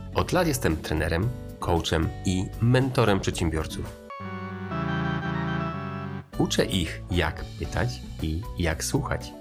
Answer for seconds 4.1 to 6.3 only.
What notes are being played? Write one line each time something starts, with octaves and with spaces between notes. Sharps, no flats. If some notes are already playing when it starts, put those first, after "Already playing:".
Already playing: C#5
G2 F#3
E2 C#3 E3 G3 E5
G5
G5
E2 C#3 E3 G3 G5
A#5
G5
E5
F#2 C#3 G3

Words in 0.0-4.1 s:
Od lat jestem trenerem, coachem i mentorem przedsiębiorców.